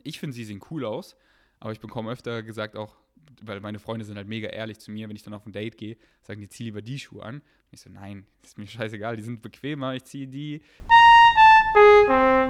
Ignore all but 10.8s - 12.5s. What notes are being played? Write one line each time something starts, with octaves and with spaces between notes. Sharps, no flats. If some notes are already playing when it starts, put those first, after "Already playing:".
A#5
A5
G#4
C4